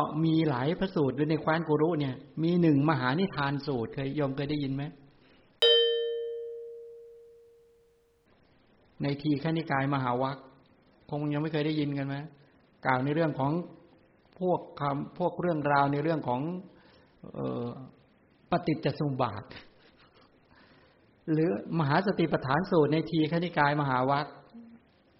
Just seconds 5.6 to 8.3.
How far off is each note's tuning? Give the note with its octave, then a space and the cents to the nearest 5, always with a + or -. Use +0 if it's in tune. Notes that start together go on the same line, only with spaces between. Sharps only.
A#4 +0 D5 +30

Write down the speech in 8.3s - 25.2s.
ในทีขณิกายมหาวัคคงยังไม่เคยได้ยินกันไหมกล่าวในเรื่องของพวกคำพวกเรื่องราวในเรื่องของออปฏิจจสมบาทหรือมหาสติปัฏฐานสูตรในทีขณิกายมหาวัค